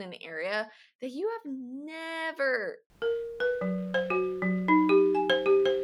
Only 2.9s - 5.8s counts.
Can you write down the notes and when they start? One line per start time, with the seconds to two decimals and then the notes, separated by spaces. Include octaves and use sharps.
3.02 A#4
3.40 B4
3.61 F#3
3.94 C5
4.10 F#4
4.42 F#3
4.68 D#4
4.89 G4
5.15 G#5
5.30 C5
5.46 G4
5.65 C5